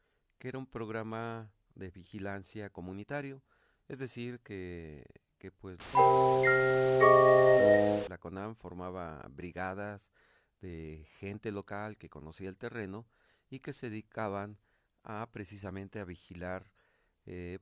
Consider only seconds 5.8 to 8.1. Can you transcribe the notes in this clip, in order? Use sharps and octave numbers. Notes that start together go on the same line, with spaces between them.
C3 A#4 G5 B5
F6 A#6 C7
G#4 D#5 C#6 D6
G#2 B4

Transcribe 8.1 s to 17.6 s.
la CONAM formaba brigadas de gente local que conocía el terreno y que se dedicaban a precisamente a vigilar eh,